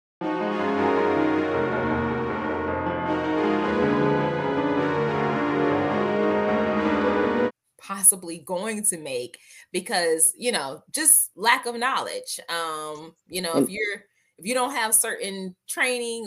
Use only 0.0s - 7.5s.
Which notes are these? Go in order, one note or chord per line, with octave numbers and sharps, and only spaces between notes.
F3 D#4 F#4
G#3
F4 G#4
F#2
F#2 F#4 A#4
F#2
D#3
F#3 F#4 A#4
F1
D#2
F1
F1
F1
F1
F2
F3
D#4 F#4 A#4
D#4
F4 G#4
G#3
D#2 G#4 B4
D3
F3
F3
F#2
D4
D3 F#4 A#4
D2
F4 G#4
D2
D3 D4 F4
F#3
D4 F4
G#1
G#3 F#4 A#4
G#3
D#4 F#4
F2
D2 F#4 A#4
G#3
G#4 B4
D4
B3
A#2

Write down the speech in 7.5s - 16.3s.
possibly going to make because you know just lack of knowledge um you know if you're if you don't have certain training